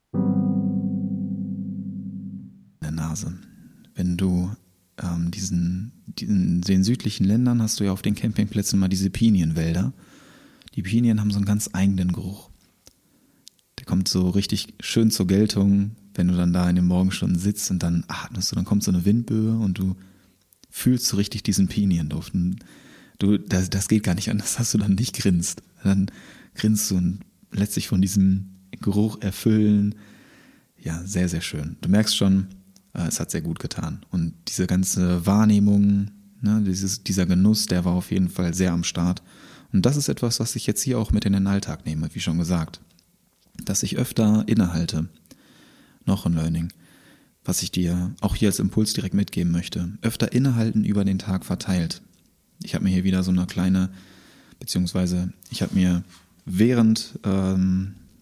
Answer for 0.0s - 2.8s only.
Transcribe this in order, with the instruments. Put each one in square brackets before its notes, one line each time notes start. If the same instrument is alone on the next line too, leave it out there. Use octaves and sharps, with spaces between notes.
[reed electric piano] G#2 D#3 F#3 G3 B3 C4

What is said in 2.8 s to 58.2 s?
der Nase. Wenn du ähm, diesen, diesen, den südlichen Ländern hast du ja auf den Campingplätzen mal diese Pinienwälder. Die Pinien haben so einen ganz eigenen Geruch. Der kommt so richtig schön zur Geltung, wenn du dann da in den Morgenstunden sitzt und dann atmest du, dann kommt so eine Windböe und du fühlst so richtig diesen Pinienduft. Und du, das, das geht gar nicht anders, dass du dann nicht grinst. Dann grinst du und lässt sich von diesem Geruch erfüllen. Ja, sehr, sehr schön. Du merkst schon, es hat sehr gut getan. Und diese ganze Wahrnehmung, ne, dieses, dieser Genuss, der war auf jeden Fall sehr am Start. Und das ist etwas, was ich jetzt hier auch mit in den Alltag nehme, wie schon gesagt. Dass ich öfter innehalte. Noch ein Learning, was ich dir auch hier als Impuls direkt mitgeben möchte. Öfter innehalten über den Tag verteilt. Ich habe mir hier wieder so eine kleine, beziehungsweise ich habe mir während ähm,